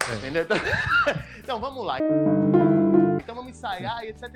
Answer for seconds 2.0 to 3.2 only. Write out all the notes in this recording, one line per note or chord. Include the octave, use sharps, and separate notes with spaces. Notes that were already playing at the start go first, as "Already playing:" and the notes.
Already playing: D#4
D3
G2
D3
F4
G2 E4
D3
D3 F4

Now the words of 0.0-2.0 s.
É. Entendeu? Então vamos lá.